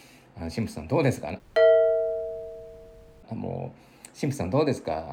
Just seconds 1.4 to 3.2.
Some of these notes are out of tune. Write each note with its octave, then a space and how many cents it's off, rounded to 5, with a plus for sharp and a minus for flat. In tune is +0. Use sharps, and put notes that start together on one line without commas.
A#4 -20 E5 -25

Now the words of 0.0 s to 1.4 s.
「神父さんどうですか？